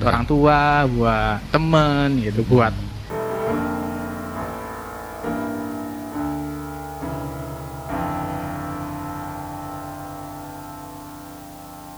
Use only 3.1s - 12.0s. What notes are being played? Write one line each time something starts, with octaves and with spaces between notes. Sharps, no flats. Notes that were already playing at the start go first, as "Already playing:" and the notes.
Already playing: E1 E2 E3 G3 A3
G3
A3
F1 F2 D3 A#3
A1 A2 E3
A1 G2 E3 A#3
D2 D3
E1 D2 C#3 E3
G1 F2 C#3 E3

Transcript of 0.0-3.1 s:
Ya. orang tua, buat temen gitu, buat